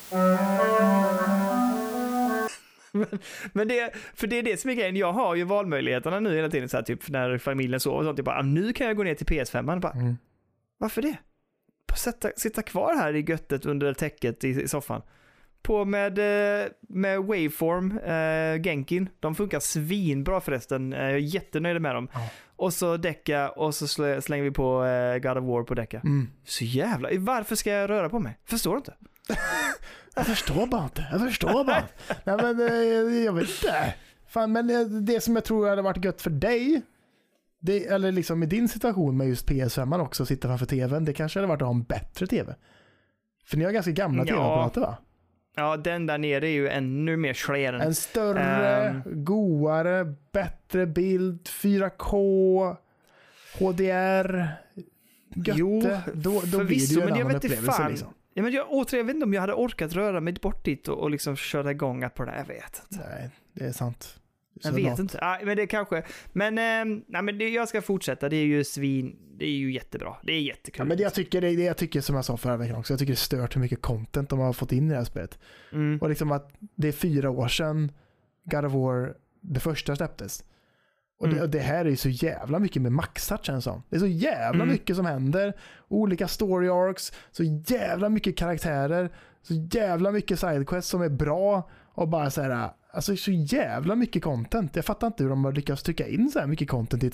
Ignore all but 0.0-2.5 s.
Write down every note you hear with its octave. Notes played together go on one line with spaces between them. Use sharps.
F#3
G3
A3
G3
F#3
A3
G3
B3
G3
A3
B3
A3